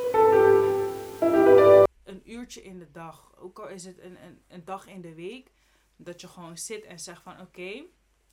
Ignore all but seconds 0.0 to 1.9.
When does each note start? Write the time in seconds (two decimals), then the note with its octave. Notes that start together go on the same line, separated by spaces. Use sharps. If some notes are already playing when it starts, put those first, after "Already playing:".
Already playing: B4
0.14 A4
0.32 G4
1.22 E4
1.34 G4
1.46 B4
1.58 D5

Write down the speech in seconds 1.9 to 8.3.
een uurtje in de dag, ook al is het een, een, een dag in de week, dat je gewoon zit en zegt van oké,